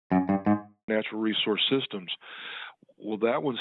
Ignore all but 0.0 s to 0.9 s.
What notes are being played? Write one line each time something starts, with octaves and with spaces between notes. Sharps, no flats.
F#2
G2
G#2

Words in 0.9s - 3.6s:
natural resource systems. Well, that one's